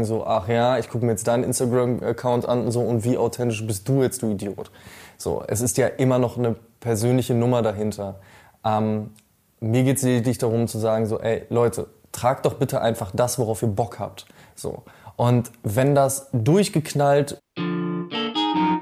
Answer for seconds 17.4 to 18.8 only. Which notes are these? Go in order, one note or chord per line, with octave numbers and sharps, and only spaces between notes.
D3 F3
D3 A#3 A4
D#4 G#4
F#2 F3 D#4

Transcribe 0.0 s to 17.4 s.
so, ach ja, ich gucke mir jetzt deinen Instagram-Account an und so und wie authentisch bist du jetzt, du Idiot. So, es ist ja immer noch eine persönliche Nummer dahinter. Ähm, mir geht es lediglich darum zu sagen so, ey Leute, tragt doch bitte einfach das, worauf ihr Bock habt. So. Und wenn das durchgeknallt